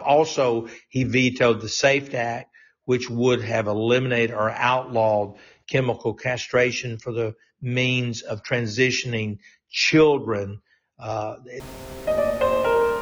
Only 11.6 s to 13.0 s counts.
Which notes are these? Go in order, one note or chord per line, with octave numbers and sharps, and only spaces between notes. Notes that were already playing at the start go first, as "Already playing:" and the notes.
Already playing: C3
D#5
D5
C5
A#4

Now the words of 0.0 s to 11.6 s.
Also, he vetoed the SAFE Act, which would have eliminated or outlawed chemical castration for the means of transitioning children uh,